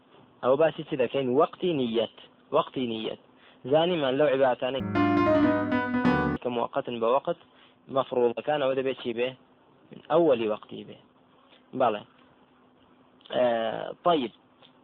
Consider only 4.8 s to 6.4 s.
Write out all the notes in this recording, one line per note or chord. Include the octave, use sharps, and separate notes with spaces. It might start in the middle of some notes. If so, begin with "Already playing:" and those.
Already playing: G#2 F#3
D4 F4
F4
D#4
D4
B3 D#4
B3
B3
D#2 D3 F#3 B3